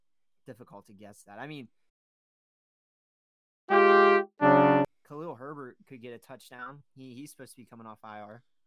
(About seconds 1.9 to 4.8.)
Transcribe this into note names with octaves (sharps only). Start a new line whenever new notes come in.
G#3 F4 G4
C#3 F#3 D4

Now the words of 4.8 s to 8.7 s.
Khalil Herbert could get a touchdown. He he's supposed to be coming off IR.